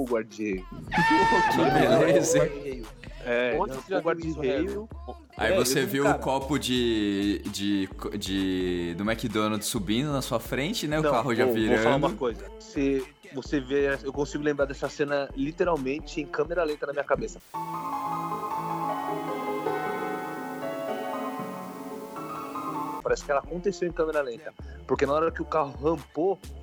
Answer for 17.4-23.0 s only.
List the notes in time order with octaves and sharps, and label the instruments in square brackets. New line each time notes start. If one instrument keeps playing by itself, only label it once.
[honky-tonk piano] E3 A5 C#6
C6 D#6
C#4
G#5 C6
E3
C6 D#6
A3 C6 D#6
A5 C#6
E3
G#5 C6
C#4
D#5 F#5
D#3 G#4
G#4 C5
C4
G#4 C5
D#3
F#4 A4
F#3 G#4
D#3
C4
C#3 C#5 E5
A3 D#5 F#5
C4 C6 D#6
F#3
C#3
A3
D#3 C#6 E6
D#6
C#6 E6
C#4
C6 D#6
D#3
A5 C#6